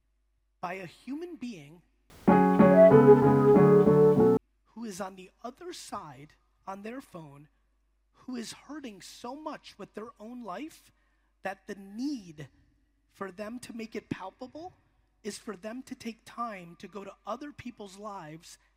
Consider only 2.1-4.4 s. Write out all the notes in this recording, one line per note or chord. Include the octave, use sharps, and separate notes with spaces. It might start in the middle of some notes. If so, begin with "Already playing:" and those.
F#3 C#4 G#4
F#3 C#4 G#4 C#5
E5
C#3 G#3 B3 A4
G#4
A4
C#3 G#3 B3 G#4
D3 F#3 A3
D3 F#3 A3 A4
B2 F#3 C#4 F#4 A4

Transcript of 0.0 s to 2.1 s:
by a human being